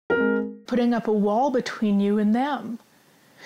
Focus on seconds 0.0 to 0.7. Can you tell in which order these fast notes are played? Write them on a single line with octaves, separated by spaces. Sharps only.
A#4 C4 G#3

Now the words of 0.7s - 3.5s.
putting up a wall between you and them.